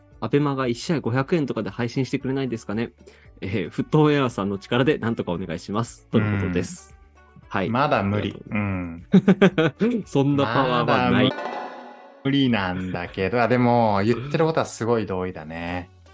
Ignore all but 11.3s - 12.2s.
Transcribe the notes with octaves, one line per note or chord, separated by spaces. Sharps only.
D4
F3
B3
C#4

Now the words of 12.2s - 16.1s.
無理なんだけど、あでも、言ってることはすごい同意だね。